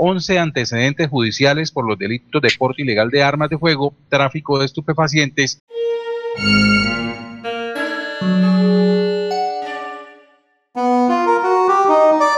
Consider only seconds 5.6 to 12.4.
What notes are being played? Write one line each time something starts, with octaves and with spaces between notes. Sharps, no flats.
A#4
G#1 G#2 F6 C#7
A#2
A#3
D4 D#4 A4 G#6
F#3
G#4
F#5
C#4 D5
B3
F4
A#4
F#4
G4
D#4
D5